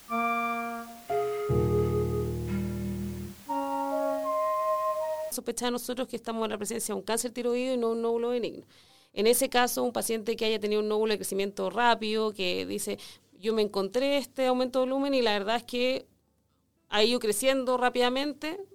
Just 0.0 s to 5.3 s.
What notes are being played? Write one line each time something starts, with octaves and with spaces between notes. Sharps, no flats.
A#3 D6
G#4 F5
D#1
G3
C#4 A#5
D#5
C6
A#5